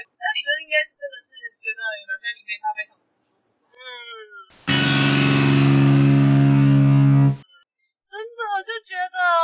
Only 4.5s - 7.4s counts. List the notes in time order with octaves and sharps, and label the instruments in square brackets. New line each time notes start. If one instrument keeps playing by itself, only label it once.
[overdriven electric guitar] C#2 F#4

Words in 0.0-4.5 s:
那女生应该是真的是觉得有男生在里面他非常舒服。嗯，